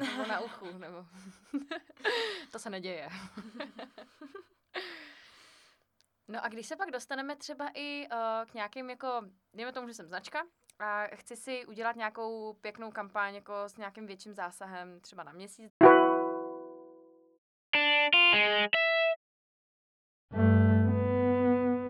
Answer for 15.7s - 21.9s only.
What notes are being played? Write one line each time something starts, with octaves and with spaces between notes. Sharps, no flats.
E4 F#4 B4
D4
F4
G#3
E5
G2 A3
B3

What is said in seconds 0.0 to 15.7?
Nebo na uchu, nebo... to se neděje. no a když se pak dostaneme třeba i uh, k nějakým jako, dejme tomu, že jsem značka, a chci si udělat nějakou pěknou kampaň jako s nějakým větším zásahem, třeba na měsíc,